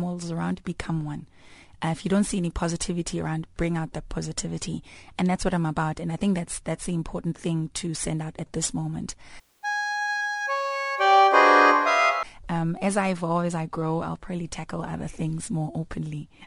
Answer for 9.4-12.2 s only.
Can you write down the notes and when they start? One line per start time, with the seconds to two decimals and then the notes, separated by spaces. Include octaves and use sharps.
9.64 G#5
10.48 C#5
11.00 G4 D5 G5
11.33 D4 F#4 G#4 B4 C5 D#5
11.86 E5 F5 D#6